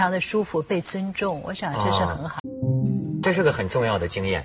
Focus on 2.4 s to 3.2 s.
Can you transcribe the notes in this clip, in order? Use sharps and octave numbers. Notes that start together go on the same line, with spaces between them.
C4
C3
G3
D#3